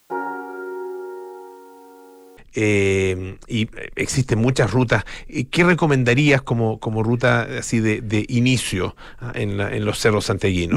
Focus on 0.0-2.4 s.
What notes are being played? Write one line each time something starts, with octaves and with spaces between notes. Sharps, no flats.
C#4 F#4 G4 A#4